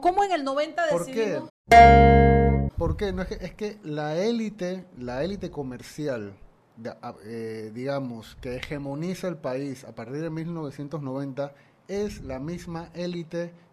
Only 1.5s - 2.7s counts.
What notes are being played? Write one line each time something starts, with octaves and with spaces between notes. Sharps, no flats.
C#2 A#3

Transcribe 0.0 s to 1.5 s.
¿Cómo en el 90 ¿Por Qué?